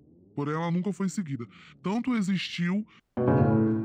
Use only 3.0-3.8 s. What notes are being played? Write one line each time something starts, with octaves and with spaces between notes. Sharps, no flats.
B2
C#3
A2